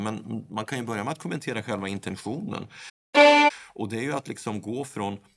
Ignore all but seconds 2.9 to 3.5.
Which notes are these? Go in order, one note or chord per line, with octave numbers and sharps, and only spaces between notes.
D4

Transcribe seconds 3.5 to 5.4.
Och det är ju att liksom gå från